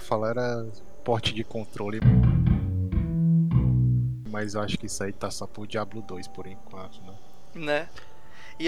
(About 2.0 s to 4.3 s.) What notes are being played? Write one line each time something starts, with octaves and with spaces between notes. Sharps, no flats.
B1
E1
F#2
E3
B1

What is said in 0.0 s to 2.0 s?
falar era porte de controle,